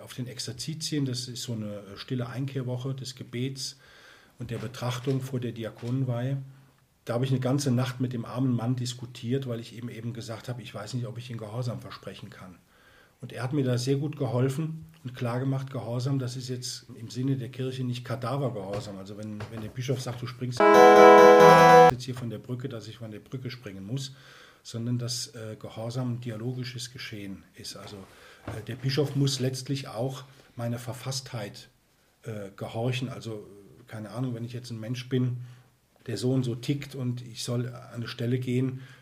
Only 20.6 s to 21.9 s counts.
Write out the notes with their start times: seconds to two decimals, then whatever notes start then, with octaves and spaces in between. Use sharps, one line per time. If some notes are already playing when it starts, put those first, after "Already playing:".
Already playing: G#3 E4
20.74 B3
20.96 B3 E4
21.18 B3
21.39 E3 B3
21.49 C4
21.58 B3
21.69 B3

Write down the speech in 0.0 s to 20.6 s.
auf den Exerzitien, das ist so eine äh, stille Einkehrwoche des Gebets und der Betrachtung vor der Diakonenweihe, da habe ich eine ganze Nacht mit dem armen Mann diskutiert, weil ich ihm eben gesagt habe, ich weiß nicht, ob ich ihn Gehorsam versprechen kann. Und er hat mir da sehr gut geholfen und klar gemacht, Gehorsam, das ist jetzt im Sinne der Kirche nicht Kadavergehorsam. Also wenn, wenn der Bischof sagt, du springst